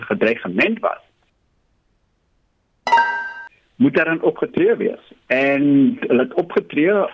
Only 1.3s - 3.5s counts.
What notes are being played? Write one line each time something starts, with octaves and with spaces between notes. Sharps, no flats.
B5
A#5
G6